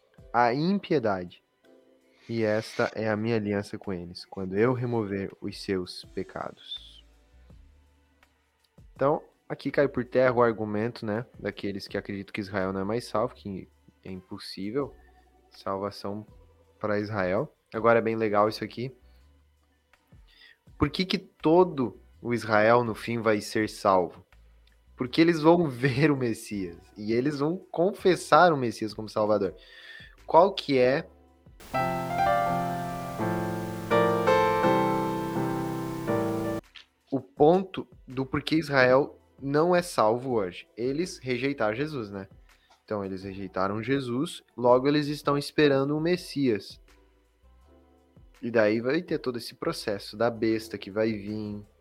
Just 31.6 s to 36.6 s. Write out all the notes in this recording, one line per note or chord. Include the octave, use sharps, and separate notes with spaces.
C3 F3 E5 G5
F5
G5
D5 F5
C3 F3
A2 F3
A2 F3 A#4 D5
A4 C5
C3 E3 G3 A4 C5
C3 E3 G3
A2 E3 G3 A#4 D5
D5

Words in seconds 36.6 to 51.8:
o ponto do porquê Israel não é salvo hoje? Eles rejeitaram Jesus, né? Então eles rejeitaram Jesus, logo eles estão esperando o Messias. E daí vai ter todo esse processo da besta que vai vir,